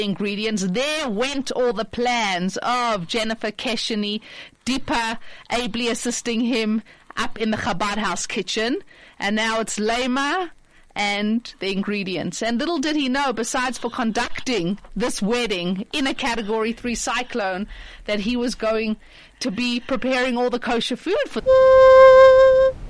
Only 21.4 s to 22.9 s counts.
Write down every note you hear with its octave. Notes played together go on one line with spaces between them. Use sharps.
C5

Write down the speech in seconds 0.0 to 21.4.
ingredients. There went all the plans of Jennifer Keshini, Dipper ably assisting him up in the Chabad house kitchen. And now it's Lema and the ingredients. And little did he know, besides for conducting this wedding in a category three cyclone, that he was going to be preparing all the kosher food for